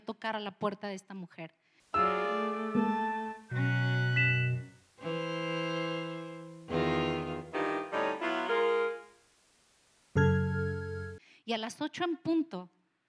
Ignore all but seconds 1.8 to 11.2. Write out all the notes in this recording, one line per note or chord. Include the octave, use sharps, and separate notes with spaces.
F#3 F4 G#4 D5 E6
A3
G#3 A#3 A5
B2 F#3 C#4 F#6
F#2 B6 E7
E3 C5
E2 D#3 F4
G2 D#3 E3 D#4 F4 G4
A2 D3 G3 C#4 D#4
F#3 B3 E4 F4
G#3 F4 A#4
F#2 C#3 A4 F6 G#6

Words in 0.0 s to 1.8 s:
tocar a la puerta de esta mujer.